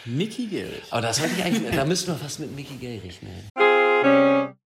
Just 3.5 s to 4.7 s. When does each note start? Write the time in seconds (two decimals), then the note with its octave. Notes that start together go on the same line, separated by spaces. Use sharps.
3.56 C4 F4 G#4 C5
4.01 C3 G3 C#4 G#4